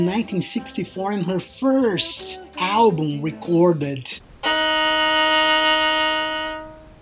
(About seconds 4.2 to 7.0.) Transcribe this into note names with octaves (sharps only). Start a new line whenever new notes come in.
D#4 F#6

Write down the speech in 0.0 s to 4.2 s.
1964 and her first album recorded.